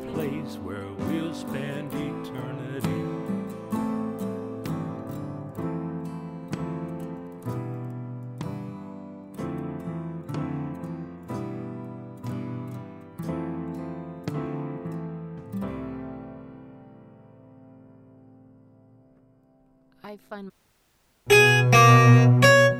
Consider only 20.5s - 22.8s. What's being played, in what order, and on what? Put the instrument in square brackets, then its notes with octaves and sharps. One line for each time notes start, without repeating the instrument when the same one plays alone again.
[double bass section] B2 [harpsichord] G#4
[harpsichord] A#3
C#5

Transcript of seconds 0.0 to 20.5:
place where we'll spend eternity. Find